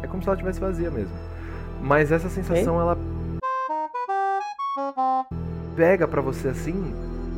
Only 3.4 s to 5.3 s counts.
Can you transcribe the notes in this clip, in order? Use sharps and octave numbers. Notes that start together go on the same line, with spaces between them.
C5
D#4
B4
G4
G#5
C#6
C#4
C4